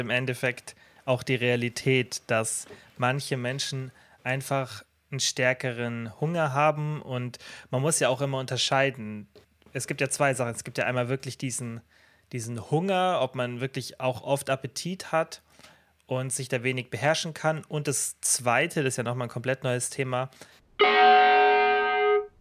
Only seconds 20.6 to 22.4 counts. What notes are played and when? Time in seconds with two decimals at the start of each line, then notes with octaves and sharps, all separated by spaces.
20.81 G#4 F#5